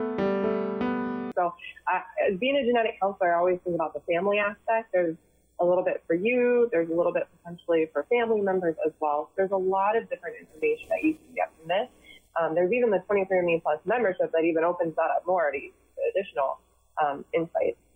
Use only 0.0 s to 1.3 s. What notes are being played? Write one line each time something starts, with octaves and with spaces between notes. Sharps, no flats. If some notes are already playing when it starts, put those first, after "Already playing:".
Already playing: A3 B3
G3
A3
B3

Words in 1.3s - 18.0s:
So uh, being a genetic counselor, I always think about the family aspect. There's a little bit for you. There's a little bit potentially for family members as well. There's a lot of different information that you can get from this. Um, there's even the 23andMe Plus membership that even opens that up more to additional um, insights.